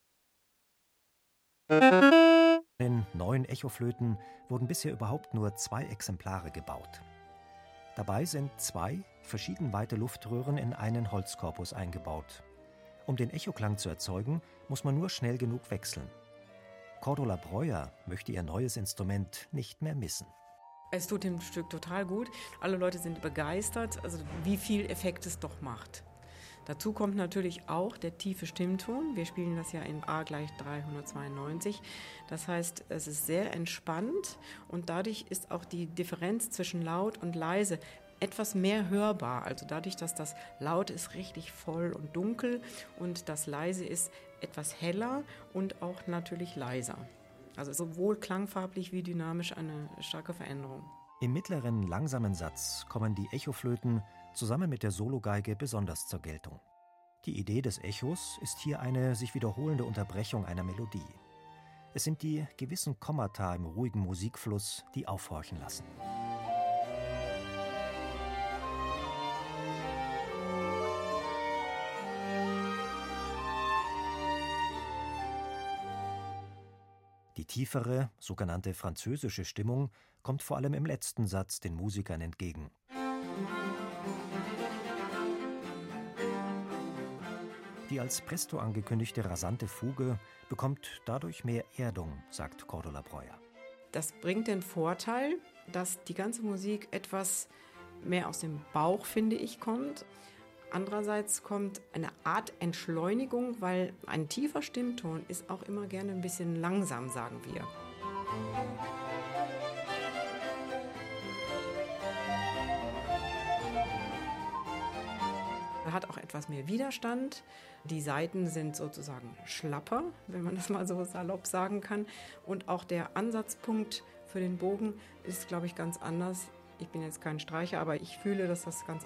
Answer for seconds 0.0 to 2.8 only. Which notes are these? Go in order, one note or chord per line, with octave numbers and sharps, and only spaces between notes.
D#3
C4
F#3
C#4
E4